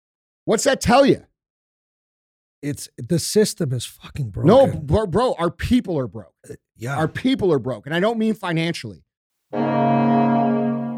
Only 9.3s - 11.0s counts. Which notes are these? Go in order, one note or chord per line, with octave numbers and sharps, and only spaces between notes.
G#2 C#3 A#3